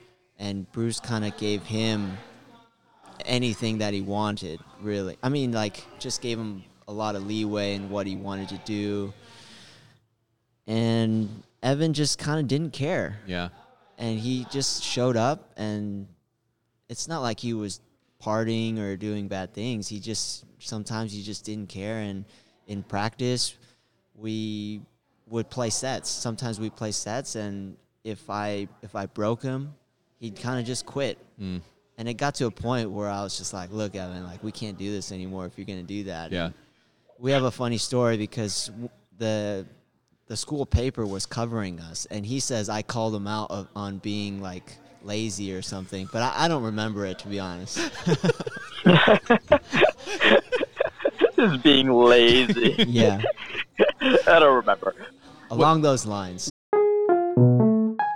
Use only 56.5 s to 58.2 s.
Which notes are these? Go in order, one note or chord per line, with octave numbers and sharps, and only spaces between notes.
G#4
F4
B2
A3
G#5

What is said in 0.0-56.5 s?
And Bruce kind of gave him anything that he wanted, really. I mean, like, just gave him a lot of leeway in what he wanted to do. And Evan just kind of didn't care yeah. and he just showed up and it's not like he was partying or doing bad things he just sometimes he just didn't care and in practice we would play sets sometimes we play sets and if i if i broke him he'd kind of just quit Mm. and it got to a point where i was just like look evan like we can't do this anymore if you're going to do that Yeah. And we have a funny story because w- the the school paper was covering us, and he says I called him out of, on being like lazy or something, but I, I don't remember it to be honest. Just being lazy. yeah, I don't remember. along those lines.